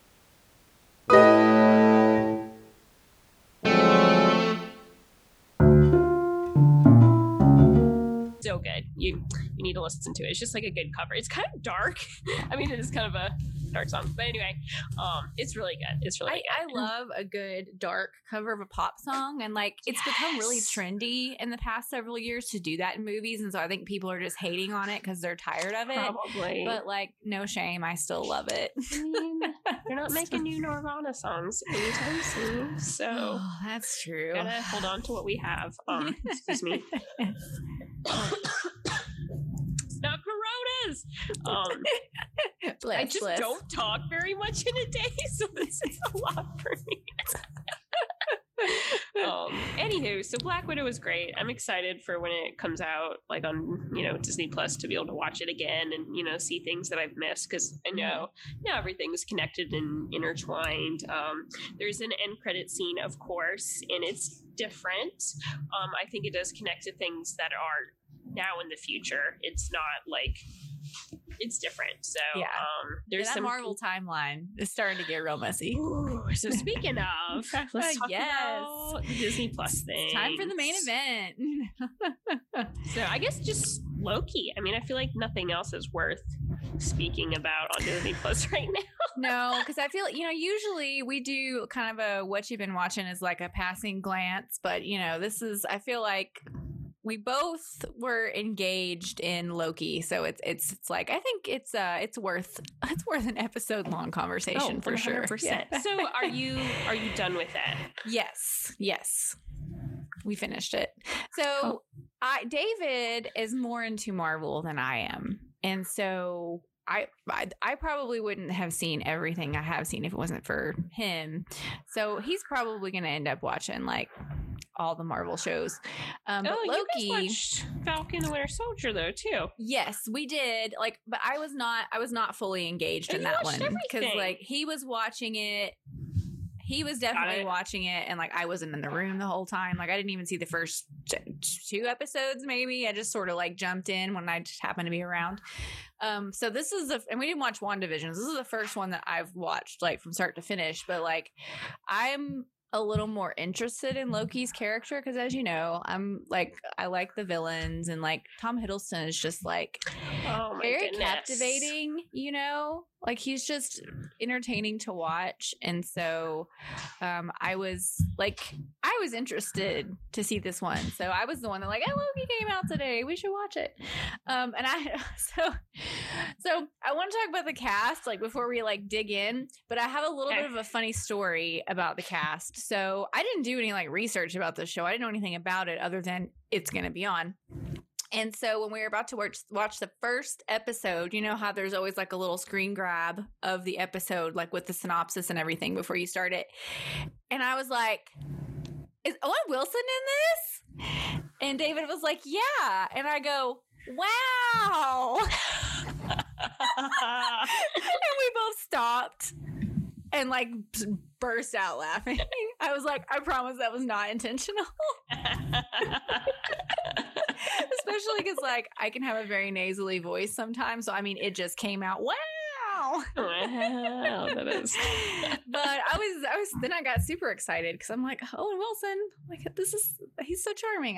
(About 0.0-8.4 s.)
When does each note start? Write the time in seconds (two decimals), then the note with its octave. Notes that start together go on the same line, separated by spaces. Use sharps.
1.10 A2 G4 B4 D#5 D#6
3.65 D2 F3 F#3 G#3 A3 C4
5.60 D2
5.93 F4
6.55 D3
6.85 A#2
7.01 E4
7.40 C#2
7.59 D2
7.76 A#3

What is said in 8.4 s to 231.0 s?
so good. You you need to listen to it. It's just like a good cover. It's kind of dark. I mean, it is kind of a dark song, but anyway, um, it's really good. It's really I, I love a good dark cover of a pop song, and like it's become really trendy in the past several years to do that in movies, and so I think people are just hating on it because they're tired of it. Probably, But like, no shame, I still love it. I mean, they're not making new Nirvana songs anytime soon. So oh, that's true. gotta hold on to what we have. Um, excuse me. not coronas. Um, Bless, I just bless. don't talk very much in a day, so this is a lot for me. Anywho, so Black Widow was great. I'm excited for when it comes out, like on you know Disney Plus, to be able to watch it again and you know see things that I've missed because I know now everything's connected and intertwined. Um, there's an end credit scene, of course, and it's different. Um, I think it does connect to things that are now in the future. It's not like it's different. So Yeah. um, Yeah, there's that some Marvel timeline is starting to get real messy. Ooh, so speaking of, let's talk Yes. about the Disney Plus thing. Time for the main event. So I guess just Loki. I mean, I feel like nothing else is worth speaking about on Disney Plus right now. no, because I feel you know usually we do kind of a what you've been watching is like a passing glance, but you know this is I feel like we both were engaged in Loki, so it's it's it's like I think it's uh it's worth it's worth an episode long conversation for sure. 100%. Yeah. So are you are you done with that? Yes, yes. We finished it. So Oh. I David is more into Marvel than I am. And so I, I I probably wouldn't have seen everything I have seen if it wasn't for him. So he's probably going to end up watching like all the Marvel shows. Um, but oh, Loki, you guys watched Falcon and Winter Soldier though too. Yes, we did. Like, but I was not. I was not fully engaged Oh, in that one because, like, he was watching it. He was definitely it. watching it, and like, I wasn't in the room the whole time. Like, I didn't even see the first t- two episodes. Maybe I just sort of like jumped in when I just happened to be around. Um, so this is the, and we didn't watch WandaVision. This is the first one that I've watched like from start to finish. But like, I'm a little more interested in Loki's character because, as you know, I'm like I like the villains and like Tom Hiddleston is just like Oh my very goodness. captivating. You know, like he's just entertaining to watch, and so um, I was like I was interested to see this one. So I was the one that like, oh, Loki came out today. We should watch it. Um, and I so so I want to talk about the cast like before we like dig in, but I have a little Okay. bit of a funny story about the cast. So I didn't do any like research about the show. I didn't know anything about it other than it's going to be on. And so when we were about to watch, watch the first episode, you know how there's always like a little screen grab of the episode, like with the synopsis and everything before you start it. And I was like, is Owen Wilson in this? And David was like, yeah. And I go, wow. and we both stopped and like burst out laughing. I was like, I promise that was not intentional. Especially because like I can have a very nasally voice sometimes. So I mean, it just came out. Wow. wow, that is. but I was, I was, then I got super excited because I'm like, Owen Wilson, like this is, he's so charming.